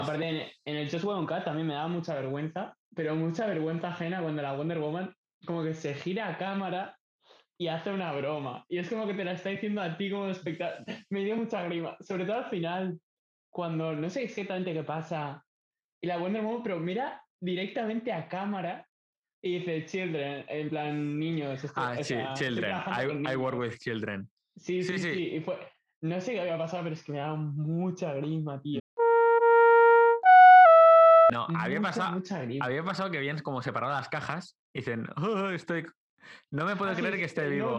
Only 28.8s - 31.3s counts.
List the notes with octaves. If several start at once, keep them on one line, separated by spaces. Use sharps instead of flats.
A#4
A#4
F#5
E5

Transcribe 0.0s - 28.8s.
aparte, en, en el Just Whedon Cut también me daba mucha vergüenza, pero mucha vergüenza ajena cuando la Wonder Woman como que se gira a cámara y hace una broma. Y es como que te la está diciendo a ti como espectador. Me dio mucha grima, sobre todo al final, cuando no sé exactamente qué pasa. Y la Wonder Woman, pero mira directamente a cámara y dice children, en plan niños. estoy- Ah, sí, sea, Children. I, I work with children. Sí, Sí, sí, sí. sí. Y fue, no sé qué había pasado, pero es que me daba mucha grima, tío.